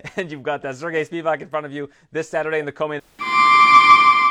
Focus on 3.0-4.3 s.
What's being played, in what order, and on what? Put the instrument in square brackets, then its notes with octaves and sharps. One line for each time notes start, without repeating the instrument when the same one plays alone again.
[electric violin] C6 D6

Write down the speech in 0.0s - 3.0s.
and you've got that Sergey Spivak in front of you this Saturday in the co-main